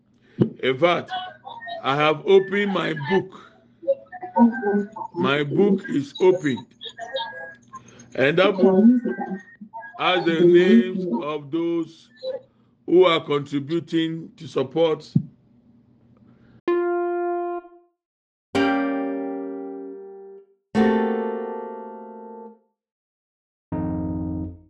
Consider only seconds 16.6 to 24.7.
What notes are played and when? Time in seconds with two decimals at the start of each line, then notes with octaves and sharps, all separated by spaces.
16.68 F4
18.55 G3 A#3 C#4 G4
20.75 A3 A#3 C4 F#4 G4 A4
23.72 G#1 F2 D#4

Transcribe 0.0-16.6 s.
In fact, I have opened my book. My book is open. And that book has the names of those who are contributing to support